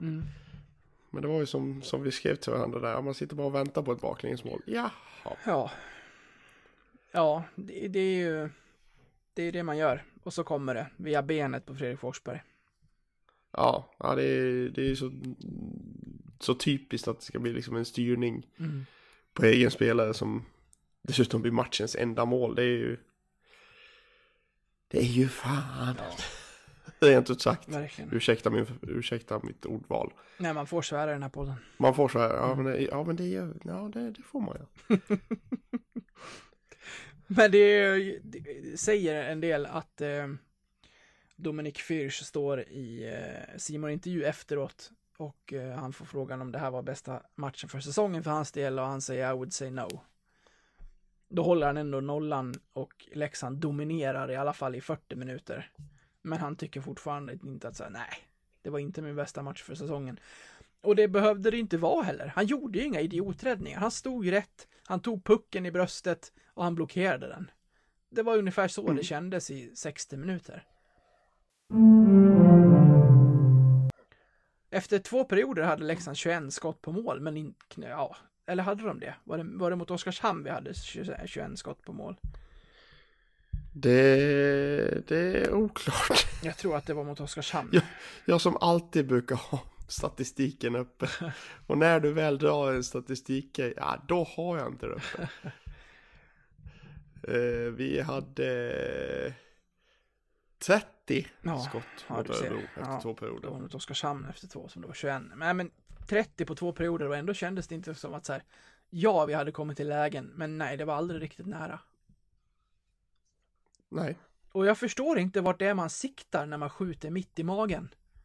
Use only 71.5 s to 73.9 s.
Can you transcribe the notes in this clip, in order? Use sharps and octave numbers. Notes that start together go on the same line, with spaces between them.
A3
G3
F3
D3
C3
C3